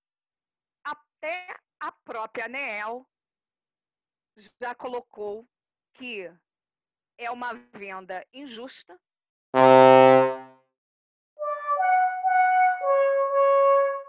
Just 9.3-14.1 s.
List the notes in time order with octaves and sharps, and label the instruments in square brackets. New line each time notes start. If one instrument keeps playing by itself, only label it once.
[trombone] C3
[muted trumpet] D5
F#5
F#5
C#5
C#5